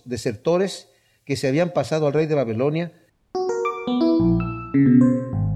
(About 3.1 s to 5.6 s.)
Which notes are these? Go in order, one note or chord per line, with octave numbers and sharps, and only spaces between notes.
F#4
A#4
D6
B3
E4
A#1
E6
C#3
B2
C5
G#1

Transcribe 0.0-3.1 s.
desertores que se habían pasado al rey de Babilonia